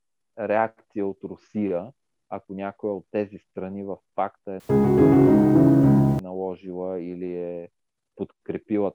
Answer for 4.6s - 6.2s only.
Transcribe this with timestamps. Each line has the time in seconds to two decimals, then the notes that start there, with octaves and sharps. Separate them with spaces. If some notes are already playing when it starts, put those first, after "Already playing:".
4.69 C#2 G#4
4.84 F#4
4.98 C#3 E3 G#4
5.12 F#4
5.27 C#2 D#4
5.55 C#3 E3
5.83 C#2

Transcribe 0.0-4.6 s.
реакция от Русия, ако някоя от тези страни в пакта е